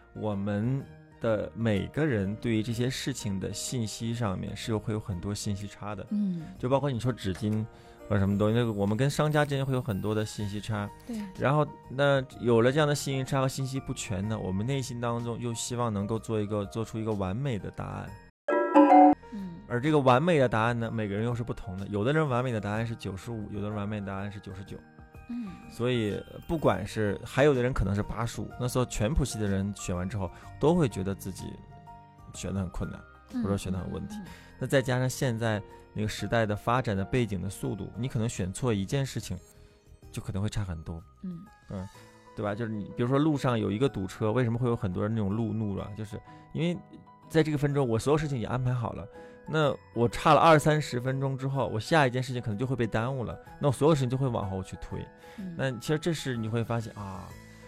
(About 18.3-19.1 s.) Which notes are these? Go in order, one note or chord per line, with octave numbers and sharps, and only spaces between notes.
F4 F#4 A#4 D5
D4 E4 C#5 A5 B5
C5 F#5 G5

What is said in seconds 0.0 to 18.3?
我们的每个人对于这些事情的信息上面是有会有很多信息差的。嗯，就包括你说纸巾。或者什么东西，那个我们跟商家之间会有很多的信息差，对。然后那有了这样的信息差和信息不全呢，我们内心当中又希望能够做一个做出一个完美的答案，